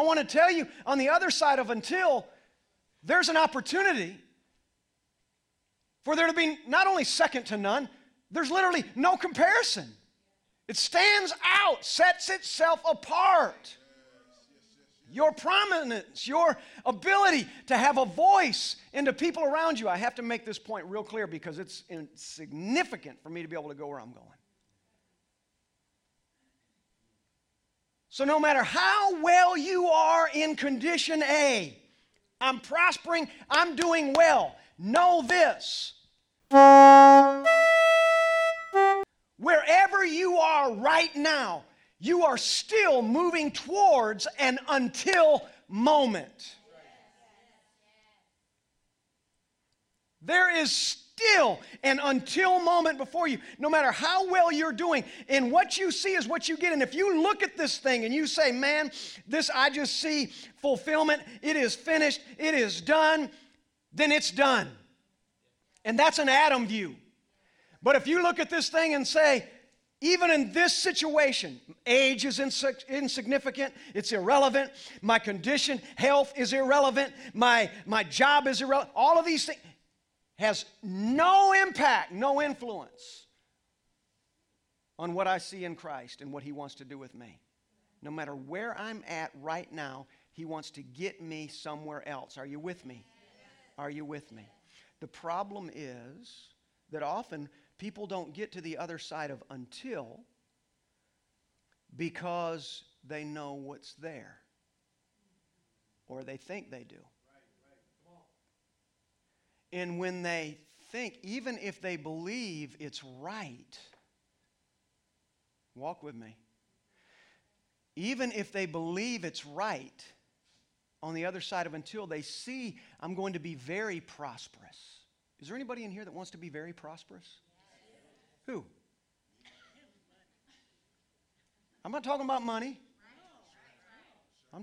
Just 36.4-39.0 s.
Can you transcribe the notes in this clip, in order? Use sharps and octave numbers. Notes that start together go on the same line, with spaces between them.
C#4
E5
G4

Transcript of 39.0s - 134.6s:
Wherever you are right now, you are still moving towards an until moment. There is still an until moment before you, no matter how well you're doing. And what you see is what you get. And if you look at this thing and you say, man, this, I just see fulfillment, it is finished, it is done, then it's done. And that's an Adam view. But if you look at this thing and say, even in this situation, age is insignificant, it's irrelevant. My condition, health is irrelevant. My, my job is irrelevant. All of these things has no impact, no influence on what I see in Christ and what He wants to do with me. No matter where I'm at right now, He wants to get me somewhere else. Are you with me? Are you with me? The problem is that often people don't get to the other side of until because they know what's there or they think they do. And when they think, even if they believe it's right, walk with me. Even if they believe it's right, on the other side of until they see I'm going to be very prosperous. Is there anybody in here that wants to be very prosperous? Who? I'm not talking about money. I'm